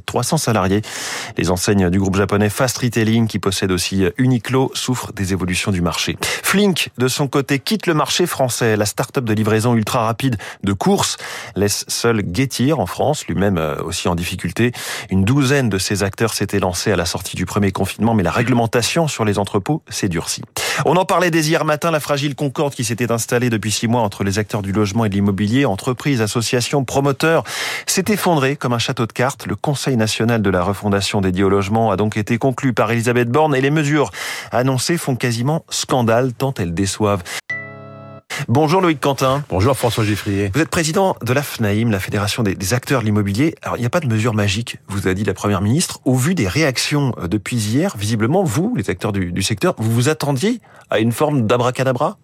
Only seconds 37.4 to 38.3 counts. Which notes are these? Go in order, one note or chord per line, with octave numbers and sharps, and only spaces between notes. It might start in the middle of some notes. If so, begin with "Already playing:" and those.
G#2 C#3 E5 B6